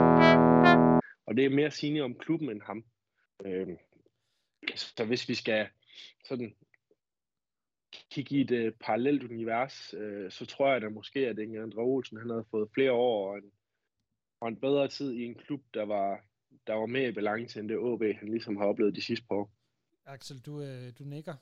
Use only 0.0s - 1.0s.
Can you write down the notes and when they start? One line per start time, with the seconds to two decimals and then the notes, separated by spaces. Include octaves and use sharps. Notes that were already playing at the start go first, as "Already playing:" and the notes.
Already playing: E2 B2
0.18 E4
0.63 F4